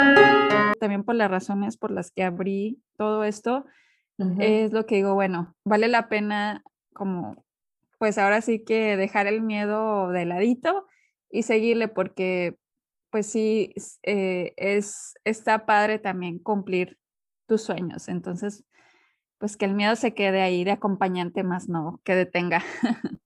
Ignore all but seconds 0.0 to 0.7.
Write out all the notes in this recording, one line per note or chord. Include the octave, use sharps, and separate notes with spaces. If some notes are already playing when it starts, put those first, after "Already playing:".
Already playing: C#4
G#4
G#3